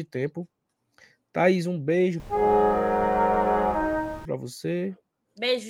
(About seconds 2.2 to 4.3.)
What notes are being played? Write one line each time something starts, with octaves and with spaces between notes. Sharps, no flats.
G#2 F#3 G#4
A#4
A#4
G#4
D#4